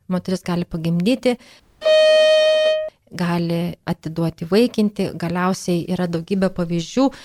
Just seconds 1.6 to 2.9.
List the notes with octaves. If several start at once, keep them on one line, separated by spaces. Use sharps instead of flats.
D#5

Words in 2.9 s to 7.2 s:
gali atiduoti vaikinti, galiausiai yra daugybė pavyzdžių,